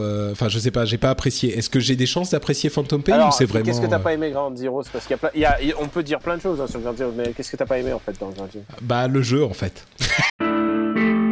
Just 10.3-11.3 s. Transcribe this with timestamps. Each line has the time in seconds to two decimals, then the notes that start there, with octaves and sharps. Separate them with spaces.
10.40 A3 D4 E4
10.68 A3
10.96 A3 G4 A4